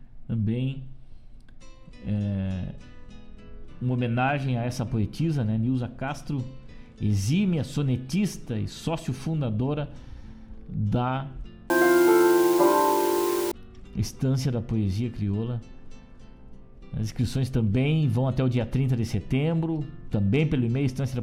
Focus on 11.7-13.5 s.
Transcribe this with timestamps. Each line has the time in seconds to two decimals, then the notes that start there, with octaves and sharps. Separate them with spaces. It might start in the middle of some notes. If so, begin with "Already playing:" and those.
Already playing: F3 C4 E4 G5
11.81 F5
12.08 A4
12.59 G3 D4 F4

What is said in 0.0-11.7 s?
Também é, uma homenagem a essa poetisa, né? Nilza Castro, exímia sonetista e sócio fundadora da